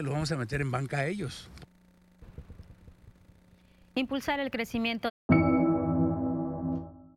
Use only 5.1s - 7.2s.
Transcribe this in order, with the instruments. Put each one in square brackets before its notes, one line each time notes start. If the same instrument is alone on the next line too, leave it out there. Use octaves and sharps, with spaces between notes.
[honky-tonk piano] G#1 F2 E3 E6 C#7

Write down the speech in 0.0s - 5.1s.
lo vamos a meter en banca a ellos. Impulsar el crecimiento